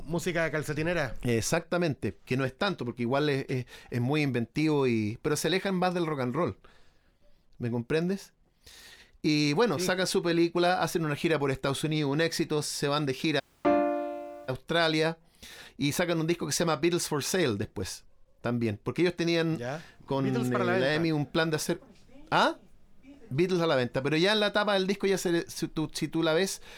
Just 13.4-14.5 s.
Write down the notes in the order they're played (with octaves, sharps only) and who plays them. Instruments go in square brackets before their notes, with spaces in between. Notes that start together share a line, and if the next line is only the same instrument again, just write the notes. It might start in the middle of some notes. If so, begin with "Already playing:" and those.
[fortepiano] D4 F4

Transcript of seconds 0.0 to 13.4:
Música de calcetinera. Exactamente. Que no es tanto, porque igual es, es- es muy inventivo y. Pero se alejan más del rock and roll. ¿Me comprendes? Y bueno, Sí. sacan su película, hacen una gira por Estados Unidos, un éxito, se van de gira